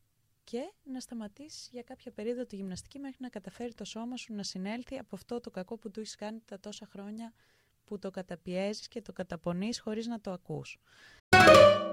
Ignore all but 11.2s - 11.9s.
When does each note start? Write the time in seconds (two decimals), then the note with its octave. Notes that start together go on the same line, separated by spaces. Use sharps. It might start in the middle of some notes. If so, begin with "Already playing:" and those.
11.33 F#4
11.40 E4
11.47 D#5
11.54 D5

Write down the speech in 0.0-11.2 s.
και να σταματήσεις για κάποια περίοδο τη γυμναστική μέχρι να καταφέρει το σώμα σου να συνέλθει από αυτό το κακό που του έχεις κάνει τα τόσα χρόνια που το καταπιέζεις και το καταπονείς χωρίς να το ακούς.